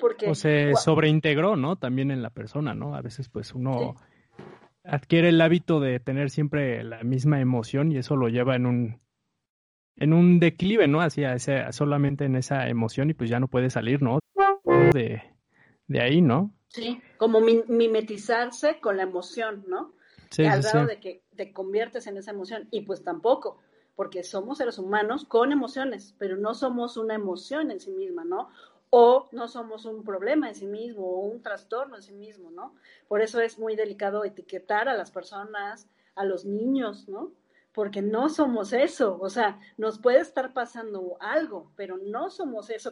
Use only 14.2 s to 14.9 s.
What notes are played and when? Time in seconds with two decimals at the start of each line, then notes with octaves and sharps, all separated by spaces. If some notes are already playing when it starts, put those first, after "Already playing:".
14.38 G4
14.66 C#2 C3 D#3 F4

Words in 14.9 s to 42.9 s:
De, de ahí, ¿no? Sí, como mi mimetizarse con la emoción, ¿no? Sí, al grado sí. de que te conviertes en esa emoción y pues tampoco porque somos seres humanos con emociones, pero no somos una emoción en sí misma, ¿no? O no somos un problema en sí mismo o un trastorno en sí mismo, ¿no? Por eso es muy delicado etiquetar a las personas, a los niños, ¿no? Porque no somos eso, o sea, nos puede estar pasando algo, pero no somos eso